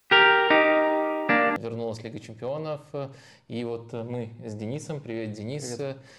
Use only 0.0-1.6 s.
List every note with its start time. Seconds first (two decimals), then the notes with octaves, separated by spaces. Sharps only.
0.11 G4 A#4
0.50 D#4 G4
1.29 A#3 D4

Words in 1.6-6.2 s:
Вернулась Лига чемпионов, и вот мы с Денисом, привет, Денис, привет.